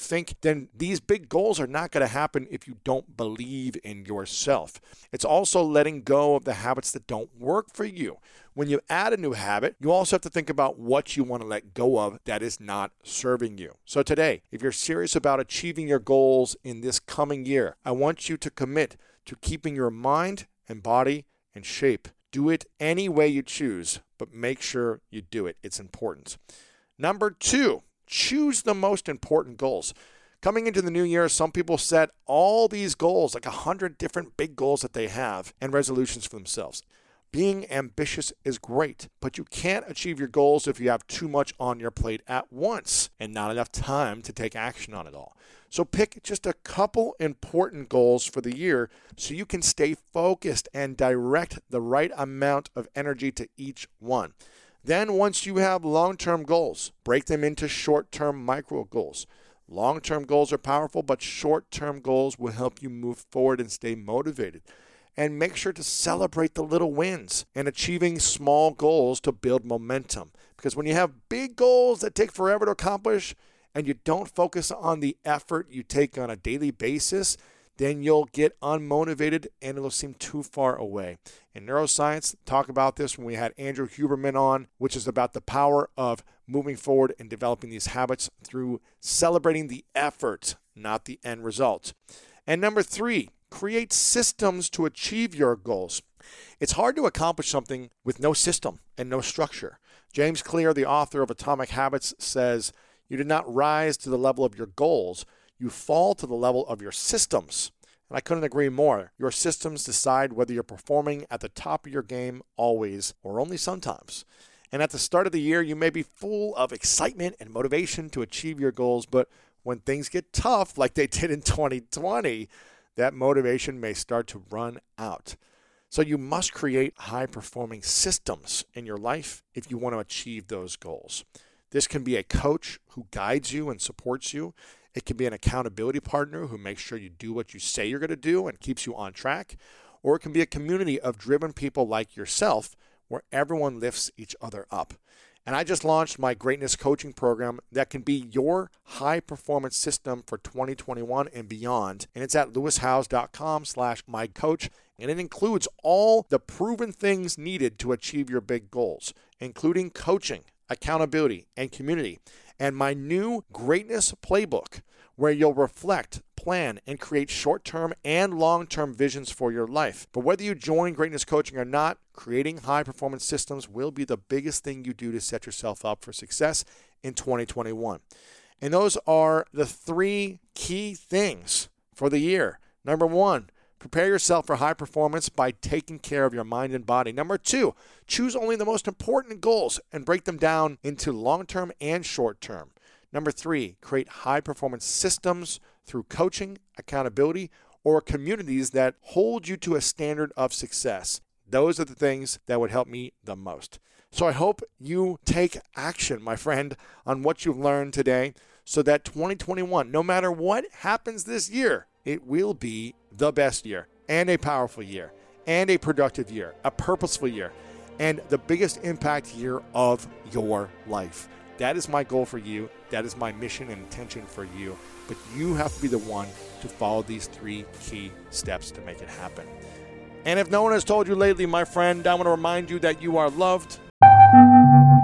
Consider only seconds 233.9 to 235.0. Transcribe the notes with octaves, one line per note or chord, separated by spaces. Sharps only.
G#2 G5
B3
C#3